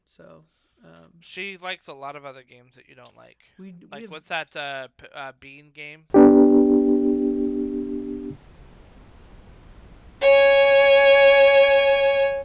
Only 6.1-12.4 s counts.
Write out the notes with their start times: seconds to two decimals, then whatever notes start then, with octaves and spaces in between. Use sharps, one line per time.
6.14 B3 D4 G4
10.22 C#5 G#5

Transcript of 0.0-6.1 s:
So um, She likes a lot of other games that you don't like. we we Like, have- what's that uh, uh, bean game?